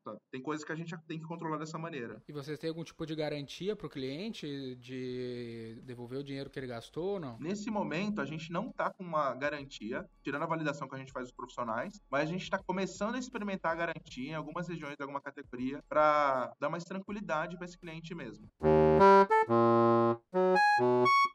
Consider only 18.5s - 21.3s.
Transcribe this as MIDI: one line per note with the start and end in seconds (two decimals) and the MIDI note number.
18.62 18.98 39
18.99 19.22 55
19.30 19.42 69
19.48 20.11 46
20.34 20.55 54
20.55 20.78 80
20.79 21.04 47
21.05 21.24 85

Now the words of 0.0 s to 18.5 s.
Tá? Tem coisas que a gente tem que controlar dessa maneira. E vocês têm algum tipo de garantia para o cliente de devolver o dinheiro que ele gastou ou não? Nesse momento, a gente não está com uma garantia, tirando a validação que a gente faz dos profissionais, mas a gente está começando a experimentar a garantia em algumas regiões de alguma categoria para dar mais tranquilidade para esse cliente mesmo.